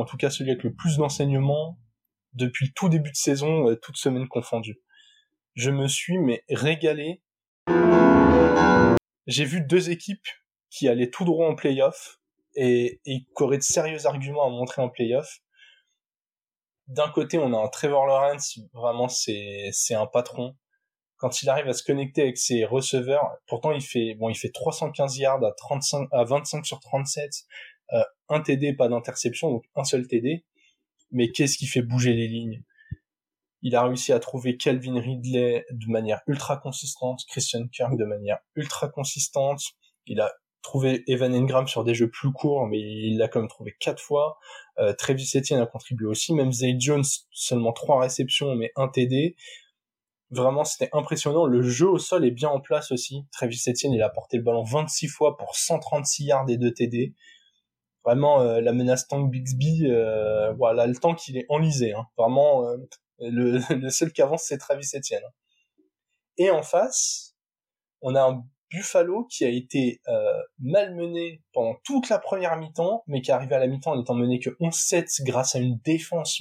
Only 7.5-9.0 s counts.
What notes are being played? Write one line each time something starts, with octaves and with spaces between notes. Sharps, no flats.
E2 F3
A3
E2
C#3
D#2
F2 B3
E2
D4
E2 F#3
A#2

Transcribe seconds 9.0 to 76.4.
J'ai vu deux équipes qui allaient tout droit en playoff et, et qui auraient de sérieux arguments à montrer en playoff. D'un côté, on a un Trevor Lawrence, vraiment c'est un patron quand il arrive à se connecter avec ses receveurs, pourtant il fait bon, il fait 315 yards à 35 à 25 sur 37, euh, un TD pas d'interception donc un seul TD. Mais qu'est-ce qui fait bouger les lignes? Il a réussi à trouver Calvin Ridley de manière ultra consistante, Christian Kirk de manière ultra consistante. Il a trouvé Evan Engram sur des jeux plus courts, mais il l'a quand même trouvé quatre fois. Euh, Travis Etienne a contribué aussi, même Zay Jones seulement trois réceptions mais un TD. Vraiment, c'était impressionnant. Le jeu au sol est bien en place aussi. Travis Etienne, il a porté le ballon 26 fois pour 136 yards et 2 TD. Vraiment, euh, la menace Tank Bixby, euh, voilà, le temps qu'il est enlisé. Hein. Vraiment, euh, le, le, seul qui avance, c'est Travis Etienne. Et en face, on a un Buffalo qui a été euh, malmené pendant toute la première mi-temps, mais qui est arrivé à la mi-temps en étant mené que 11-7 grâce à une défense